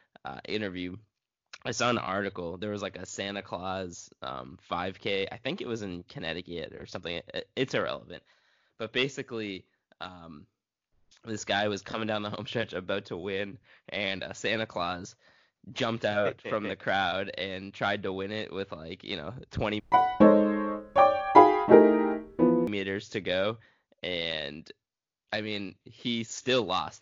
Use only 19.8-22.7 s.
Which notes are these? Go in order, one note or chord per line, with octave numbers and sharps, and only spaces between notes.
F#5 B5
G#3 D#4 A4 C5 C#5
C#5 D5 G5 D6
F#4 G#4 F5 G5 B5
A3 D#4 E4 G4 G#4 A#4
E3 F3 B3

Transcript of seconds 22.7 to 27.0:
meters to go, and I mean he still lost.